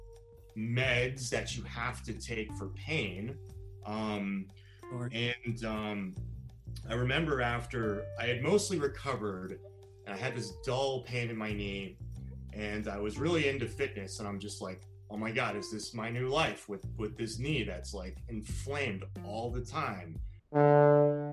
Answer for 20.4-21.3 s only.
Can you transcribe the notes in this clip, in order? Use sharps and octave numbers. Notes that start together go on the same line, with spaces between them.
D3